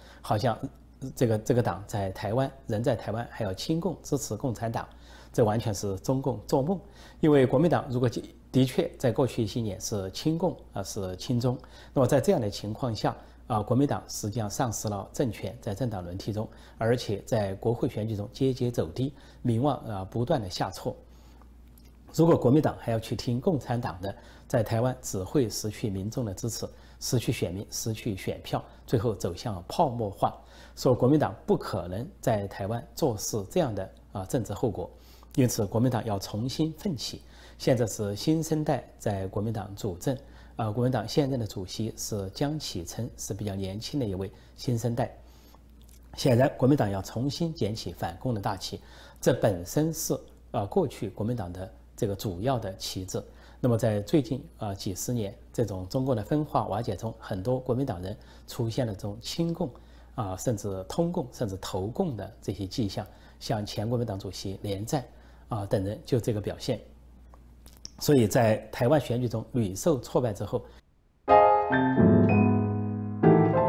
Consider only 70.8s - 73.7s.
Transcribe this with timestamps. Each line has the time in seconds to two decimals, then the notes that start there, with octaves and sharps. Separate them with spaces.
71.28 G#4 C5 D#5 F5 G#5 A5
71.70 C3 A5 G6 A6
71.96 E2 G#2 B2 F3 F#3 A3
72.29 G#2 B3 D#7
73.23 A2 D#3 E3 F#4 G4 A4
73.53 C5 E5 A5